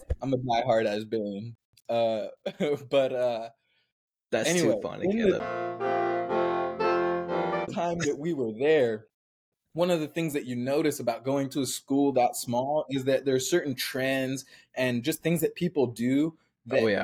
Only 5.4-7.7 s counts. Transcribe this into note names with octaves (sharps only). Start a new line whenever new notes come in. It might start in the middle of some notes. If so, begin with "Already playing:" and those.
Already playing: A#2 F3 A3 C4
A#2 F3 A3 C4 G4
F2 C3 F3 A3
F2 C3 F3 A3 A4
F2 E3 G3 A#3 C5
D5